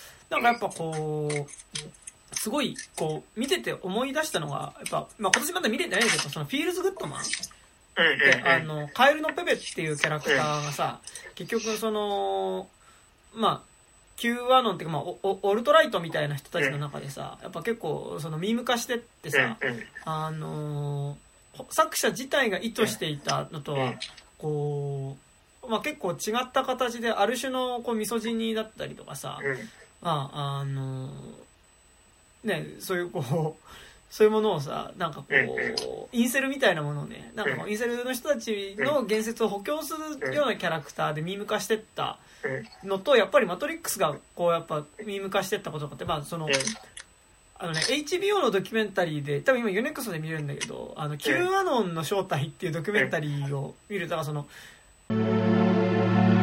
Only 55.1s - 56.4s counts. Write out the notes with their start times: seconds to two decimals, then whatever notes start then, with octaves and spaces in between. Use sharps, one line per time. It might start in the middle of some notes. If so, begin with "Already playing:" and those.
Already playing: A2 F#3 A3 A4
55.27 F4
55.63 F4
55.98 F#4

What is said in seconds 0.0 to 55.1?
なんかやっぱこう、すごい、こう、見てて思い出したのが、やっぱ、まあ今年まだ見れてないんだけど、そのフィールズ・グッド・マンで、あの、カエルのペペっていうキャラクターがさ、結局その、まあ、Q アノンっていうか、まあ、おおオルトライトみたいな人たちの中でさ、やっぱ結構、そのミーム化してってさ、あのー作者自体が意図していたのとはうん、こう、まあ結構違った形で、ある種のこうミソジニーだったりとかさ、うんまあ、あのーね、そういうこう、そういうものをさ、なんかこうインセルみたいなものをね、なんかこうインセルの人たちの言説を補強するようなキャラクターでミーム化してったのと、やっぱりマトリックスがこうやっぱミーム化してったこととかって、まあその、あのね、HBO のドキュメンタリーで、多分今 U-NEXT で見れるんだけど、あの、Q アノンの正体っていうドキュメンタリーを見ると、その、